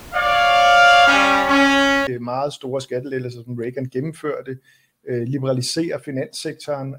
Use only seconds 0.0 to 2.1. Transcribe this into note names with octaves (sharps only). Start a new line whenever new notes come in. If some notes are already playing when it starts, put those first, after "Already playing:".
C#5 D5 F5
G3 C#4
C#4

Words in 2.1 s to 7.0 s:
øh, meget store skattelettelser, som Reagan gennemførte, øh, liberalisere finanssektoren,